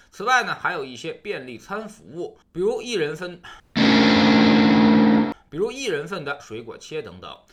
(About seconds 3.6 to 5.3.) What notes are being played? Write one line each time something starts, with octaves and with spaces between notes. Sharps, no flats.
A3 C#4 D4 A#4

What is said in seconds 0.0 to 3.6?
此外呢，还有一些便利餐服务，比如一人分。